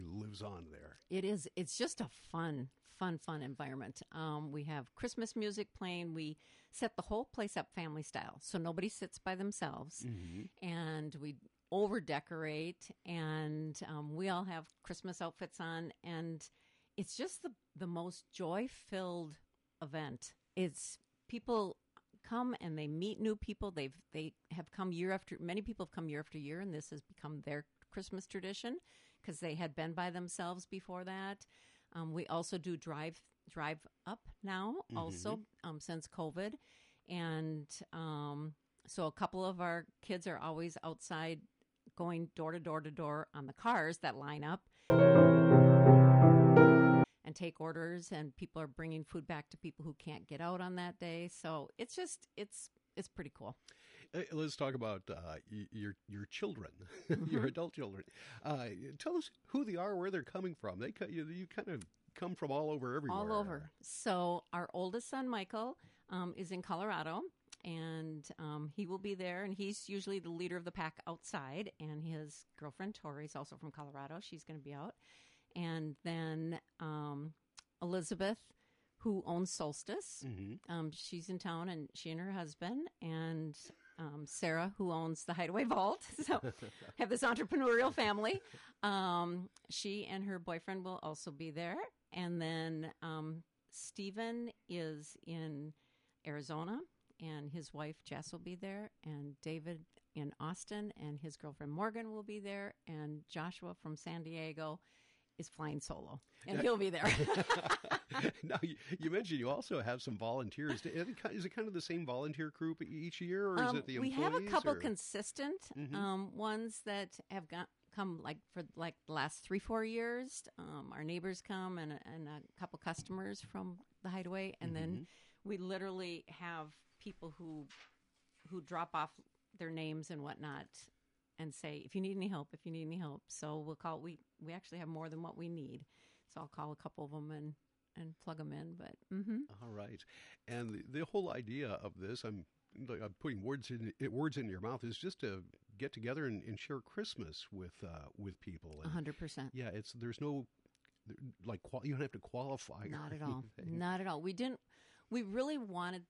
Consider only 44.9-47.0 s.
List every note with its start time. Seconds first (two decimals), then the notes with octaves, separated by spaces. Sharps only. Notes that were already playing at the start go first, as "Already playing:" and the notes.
Already playing: C3 E3 A#4 C5
44.99 C#5
45.15 E3 C5
45.51 C3
45.86 C3
46.22 E3
46.56 E3 A#4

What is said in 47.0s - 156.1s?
and take orders and people are bringing food back to people who can't get out on that day so it's just it's it's pretty cool. Uh, let's talk about uh, your your children, mm-hmm. your adult children. Uh, tell us who they are, where they're coming from. They you, you kind of come from all over everywhere. All over. So our oldest son Michael um, is in Colorado. And um, he will be there, and he's usually the leader of the pack outside. And his girlfriend Tori is also from Colorado; she's going to be out. And then um, Elizabeth who owns Solstice. Mm-hmm. Um, she's in town, and she and her husband, and um, Sarah, who owns the Hideaway Vault. So have this entrepreneurial family. Um, she and her boyfriend will also be there, and then um, Stephen is in Arizona. And his wife Jess will be there, and David in Austin, and his girlfriend Morgan will be there, and Joshua from San Diego, is flying solo, and he'll be there. now, you, you, mentioned you also have some volunteers. Is it kind of the same volunteer group each year, or is um, it the employees? We have a couple or? consistent mm-hmm. um, ones that have got come like for like the last three four years. Um, our neighbors come and and a couple customers from the Hideaway, and mm-hmm. then we literally have people who who drop off their names and whatnot and say if you need any help, if you need any help. So we'll call. We we actually have more than what we need. So I'll call a couple of them and and plug them in. But mm-hmm. All right, and the, the whole idea of this, I'm, I'm putting words in words in your mouth, is just to get together and, and share Christmas with uh, with people. A hundred percent. Yeah, it's there's no like you don't have to qualify. Not at all. Not at all. We didn't. We really wanted